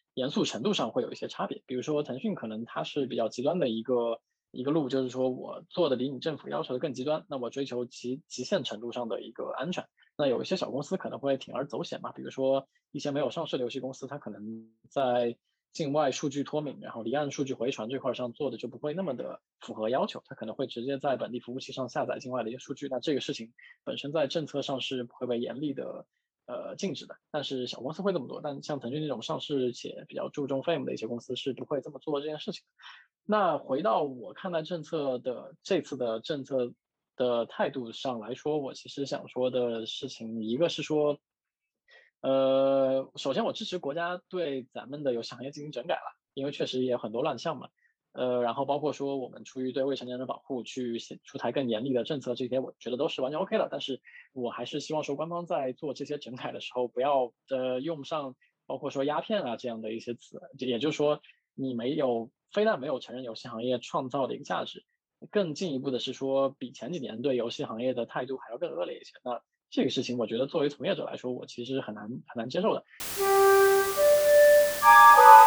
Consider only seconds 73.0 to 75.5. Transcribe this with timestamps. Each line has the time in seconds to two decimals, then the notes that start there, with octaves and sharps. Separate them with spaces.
73.16 G4
73.97 D5
74.83 G#5 A#5 D6 G#6
75.16 B4 C#5 A5 D#6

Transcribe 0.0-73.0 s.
严肃程度上会有一些差别。比如说腾讯可能它是比较极端的一个一个路，就是说我做的比你政府要求的更极端，那我追求极极限程度上的一个安全。那有一些小公司可能会铤而走险嘛，比如说一些没有上市的游戏公司，它可能在境外数据脱敏，然后离岸数据回传这块上做的就不会那么的符合要求，它可能会直接在本地服务器上下载境外的一些数据。那这个事情本身在政策上是会被严厉的 呃禁止的，但是小公司会这么做，但像腾讯这种上市且比较注重 fame 的一些公司是不会这么做这件事情。那回到我看待政策的这次的政策。的态度上来说，我其实想说的事情，一个是说，呃，首先我支持国家对咱们的游戏行业进行整改了，因为确实也很多乱象嘛，呃，然后包括说我们出于对未成年人保护去出台更严厉的政策，这些我觉得都是完全 OK 的。但是我还是希望说，官方在做这些整改的时候，不要呃用上包括说鸦片啊这样的一些词，也就是说，你没有非但没有承认游戏行业创造的一个价值。更进一步的是说，比前几年对游戏行业的态度还要更恶劣一些。那这个事情，我觉得作为从业者来说，我其实很难很难接受的。